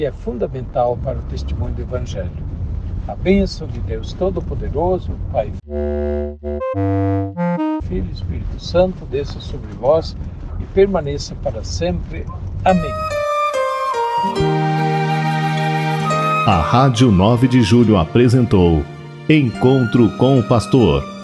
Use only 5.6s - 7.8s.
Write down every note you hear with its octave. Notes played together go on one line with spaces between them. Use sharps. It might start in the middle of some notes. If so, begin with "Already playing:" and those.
D2
D2
C5
G2
F3
D#4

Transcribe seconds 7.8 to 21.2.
Filho e Espírito Santo, desça sobre vós e permaneça para sempre. Amém. A Rádio 9 de Julho apresentou Encontro com o Pastor,